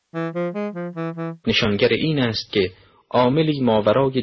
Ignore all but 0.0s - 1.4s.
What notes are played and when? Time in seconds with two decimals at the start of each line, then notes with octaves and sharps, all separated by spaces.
0.14 E3
0.34 F3
0.54 G#3
0.74 F3
0.95 E3
1.16 E3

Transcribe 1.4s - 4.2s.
نشانگر این است که عاملی ماورای